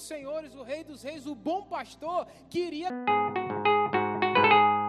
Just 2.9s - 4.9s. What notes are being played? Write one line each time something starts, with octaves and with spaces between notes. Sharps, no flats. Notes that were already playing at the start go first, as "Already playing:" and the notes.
Already playing: B3
G#2 G#4
F#4
G#2
G#4
G#2 F#4
F#4
G#2 B4
A4
G#4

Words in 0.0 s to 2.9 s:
Senhores, o Rei dos Reis, o bom pastor, queria